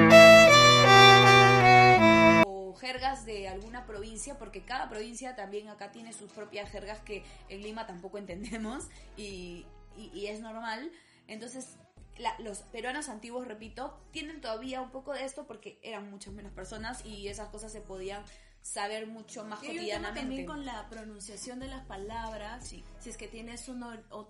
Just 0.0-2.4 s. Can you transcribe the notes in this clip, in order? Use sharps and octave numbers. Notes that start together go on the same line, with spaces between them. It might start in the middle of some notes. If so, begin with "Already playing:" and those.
Already playing: A2 E3
E5
B2 D5
G4
G4
F#4
A2 E4
E3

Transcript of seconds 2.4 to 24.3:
jergas de alguna provincia, porque cada provincia también acá tiene sus propias jergas que en Lima tampoco entendemos y, y- y es normal. Entonces, la- los peruanos antiguos, repito, tienen todavía un poco de esto porque eran muchas menos personas y esas cosas se podían saber mucho más Y cotidianamente. también con la pronunciación de las palabras, Sí. si es que tienes un, or-